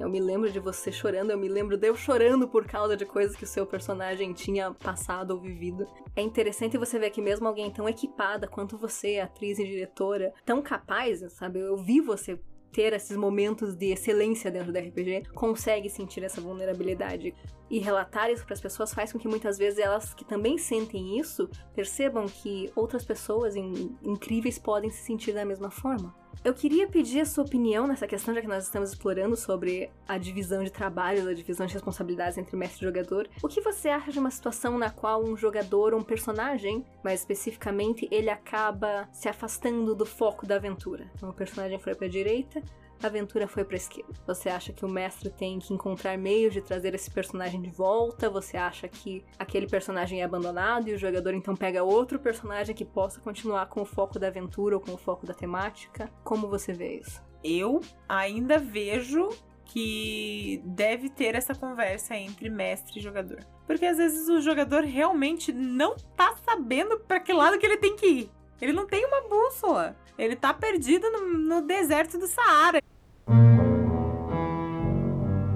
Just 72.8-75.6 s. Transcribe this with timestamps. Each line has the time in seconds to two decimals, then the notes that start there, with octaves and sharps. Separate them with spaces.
73.27 A#2 A#3
73.58 F2
73.88 E2
74.29 E3
74.80 F#1
75.20 G2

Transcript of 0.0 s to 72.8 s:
Eu me lembro de você chorando, eu me lembro de eu chorando por causa de coisas que o seu personagem tinha passado ou vivido. É interessante você ver que mesmo alguém tão equipada quanto você, atriz e diretora, tão capaz, sabe? Eu vi você ter esses momentos de excelência dentro do RPG, consegue sentir essa vulnerabilidade. E relatar isso para as pessoas faz com que muitas vezes elas que também sentem isso percebam que outras pessoas in incríveis podem se sentir da mesma forma. Eu queria pedir a sua opinião nessa questão, já que nós estamos explorando sobre a divisão de trabalhos, a divisão de responsabilidades entre mestre e jogador. O que você acha de uma situação na qual um jogador, um personagem, mais especificamente, ele acaba se afastando do foco da aventura? Então, o personagem foi para a direita, a aventura foi pra esquerda. Você acha que o mestre tem que encontrar meios de trazer esse personagem de volta? Você acha que aquele personagem é abandonado e o jogador então pega outro personagem que possa continuar com o foco da aventura ou com o foco da temática? Como você vê isso? Eu ainda vejo que deve ter essa conversa entre mestre e jogador. Porque às vezes o jogador realmente não tá sabendo para que lado que ele tem que ir. Ele não tem uma bússola. Ele tá perdido no, no deserto do Saara.